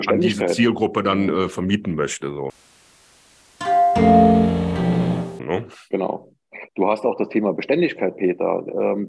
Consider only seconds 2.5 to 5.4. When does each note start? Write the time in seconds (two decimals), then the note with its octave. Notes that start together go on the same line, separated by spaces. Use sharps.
3.61 F4 G4
3.95 A#1 F2 A3 A#3 C#4
4.76 E1 B1 F3 G4